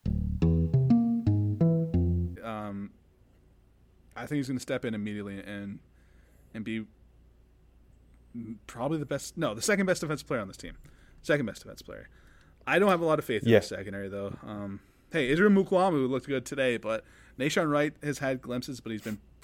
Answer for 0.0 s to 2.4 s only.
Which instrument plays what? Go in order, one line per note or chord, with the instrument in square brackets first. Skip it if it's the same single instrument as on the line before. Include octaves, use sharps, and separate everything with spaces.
[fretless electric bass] D1
E2
C3
A#3
G#2
E3
F2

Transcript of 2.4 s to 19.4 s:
Um, I think he's going to step in immediately and and be probably the best. No, the second best defensive player on this team. Second best defensive player. I don't have a lot of faith in Yeah. the secondary though. Um, hey, Israel Mukuamu looked good today, but Nahshon Wright has had glimpses, but he's been